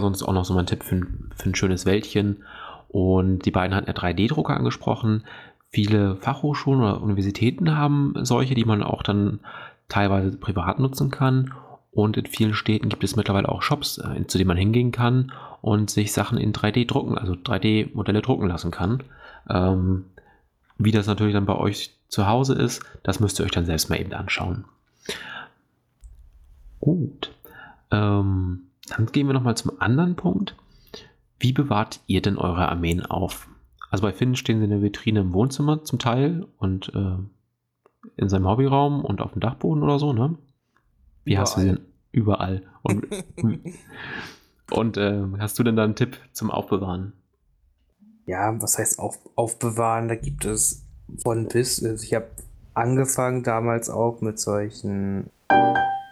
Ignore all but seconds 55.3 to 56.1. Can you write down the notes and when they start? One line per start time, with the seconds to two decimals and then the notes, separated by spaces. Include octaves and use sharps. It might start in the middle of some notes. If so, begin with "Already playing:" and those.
55.50 B2 G3 A#3 D4 G5 G6
55.75 G5 G6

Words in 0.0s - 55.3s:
sonst auch noch so mein Tipp für, für ein schönes Wäldchen. Und die beiden hatten ja 3D-Drucker angesprochen. Viele Fachhochschulen oder Universitäten haben solche, die man auch dann teilweise privat nutzen kann. Und in vielen Städten gibt es mittlerweile auch Shops, äh, zu denen man hingehen kann und sich Sachen in 3D drucken, also 3D-Modelle drucken lassen kann. Ähm, wie das natürlich dann bei euch zu Hause ist, das müsst ihr euch dann selbst mal eben anschauen. Gut. Ähm, dann gehen wir nochmal zum anderen Punkt. Wie bewahrt ihr denn eure Armeen auf? Also bei Finn stehen sie in der Vitrine im Wohnzimmer zum Teil und äh, in seinem Hobbyraum und auf dem Dachboden oder so, ne? Wie Überall. hast du sie denn? Überall. Und, und äh, hast du denn da einen Tipp zum Aufbewahren? Ja, was heißt auf, aufbewahren? Da gibt es von bis. Also ich habe angefangen damals auch mit solchen